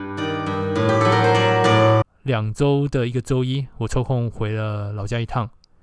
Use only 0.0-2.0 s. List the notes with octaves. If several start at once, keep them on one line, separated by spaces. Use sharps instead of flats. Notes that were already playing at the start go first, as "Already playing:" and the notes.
Already playing: G2
D#3 D5
G2
A2
G4
F#3 A4
A#4
C5
F#3 D5
A2 D5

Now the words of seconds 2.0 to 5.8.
两周的一个周一，我抽空回了老家一趟。